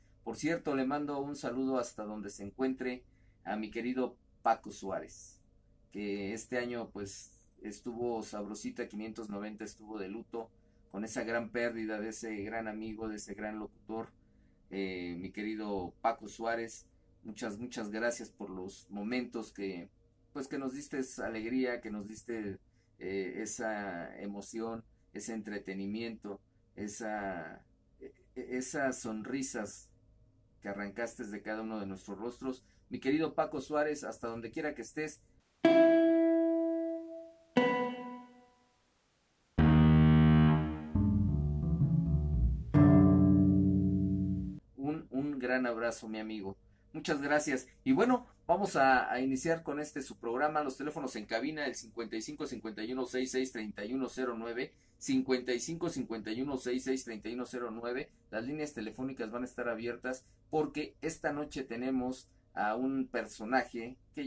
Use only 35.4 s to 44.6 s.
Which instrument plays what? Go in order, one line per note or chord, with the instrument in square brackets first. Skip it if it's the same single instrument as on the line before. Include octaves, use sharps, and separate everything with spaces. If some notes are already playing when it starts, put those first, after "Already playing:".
[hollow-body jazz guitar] E4
B3
[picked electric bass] D#2
A1 F#2 G#3 D4
D2
D2 E3
C#3 E3 C#4
D2
A#1
[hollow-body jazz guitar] C2 F#2 D3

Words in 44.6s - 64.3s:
un, un gran abrazo, mi amigo. Muchas gracias. Y bueno, vamos a, iniciar con este su programa. Los teléfonos en cabina, el 55 51 66 3109, 55 51 66 3109. Las líneas telefónicas van a estar abiertas porque esta noche tenemos a un personaje que